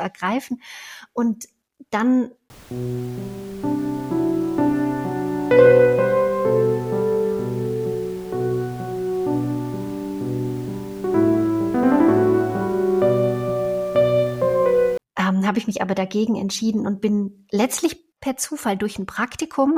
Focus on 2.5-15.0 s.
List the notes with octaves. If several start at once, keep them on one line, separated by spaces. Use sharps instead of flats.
B2
G3
C3 D4
F#3 E4
C3 D4
F#3
B2 B4
C5
B4
G3 C5
B2 A4
G3
B2
F#3
B2 F#4
F#3
B2 D4
G3
B2
G3
F#4
A2 E4
G3
B3
C4
D4
E4
A2 F#4
G3
B2 D5
F#3
B2 D5
F#3 C5
B4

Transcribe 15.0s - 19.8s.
ähm, habe ich mich aber dagegen entschieden und bin letztlich per Zufall durch ein Praktikum